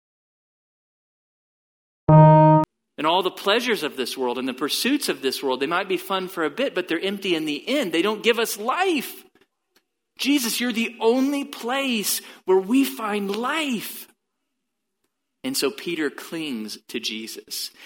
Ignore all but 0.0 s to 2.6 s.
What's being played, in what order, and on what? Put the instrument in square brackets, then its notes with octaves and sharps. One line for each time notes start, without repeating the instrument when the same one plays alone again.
[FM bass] D#3 [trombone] D#4